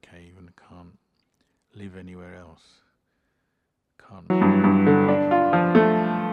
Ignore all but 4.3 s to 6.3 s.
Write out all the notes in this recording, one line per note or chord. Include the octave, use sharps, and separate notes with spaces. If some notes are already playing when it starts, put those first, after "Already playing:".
Already playing: E3 F#3
G2
G2
D3
D4
F4
F3
A3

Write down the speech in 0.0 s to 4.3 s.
cave and can't live anywhere else, can't